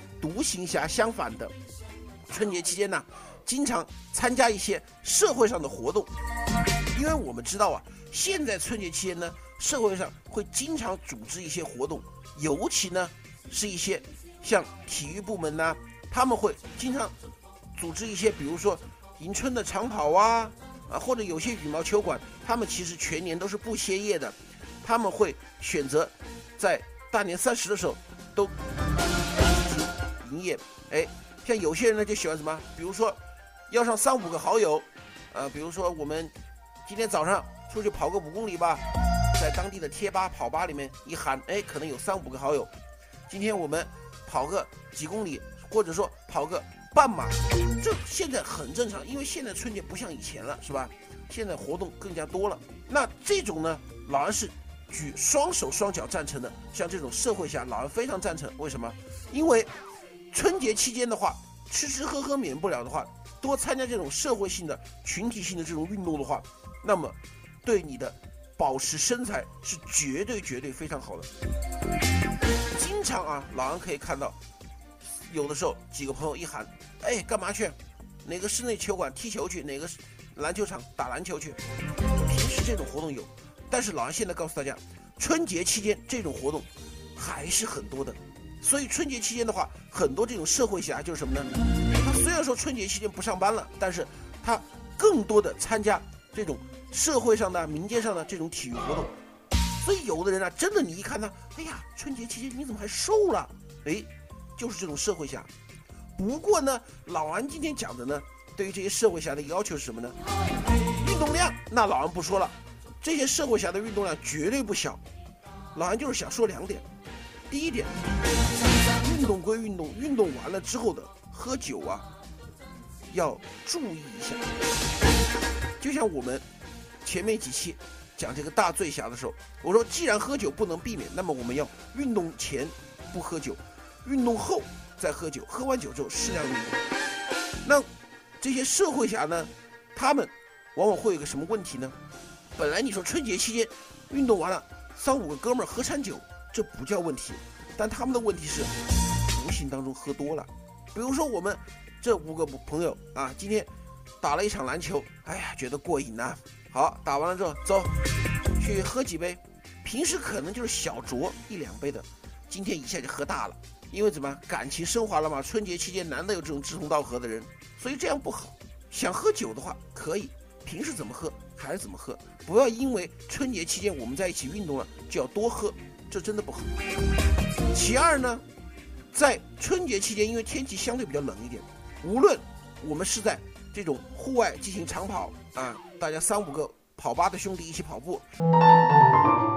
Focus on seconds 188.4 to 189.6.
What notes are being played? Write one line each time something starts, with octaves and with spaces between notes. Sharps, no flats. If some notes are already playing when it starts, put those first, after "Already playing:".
Already playing: E3
A#5
A5
A#5
D3 A5
C3 A#5
G2 C6
A2 D6
A#2
A2